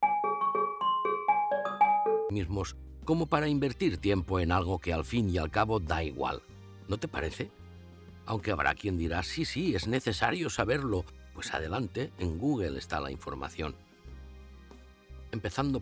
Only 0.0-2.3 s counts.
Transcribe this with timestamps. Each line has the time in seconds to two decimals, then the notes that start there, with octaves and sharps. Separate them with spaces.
0.03 G#5
0.24 G#4
0.41 C#6
0.55 G#4
0.81 C6
1.05 G#4
1.28 G#5
1.51 D5
1.65 D#6
1.81 G#5
2.06 A4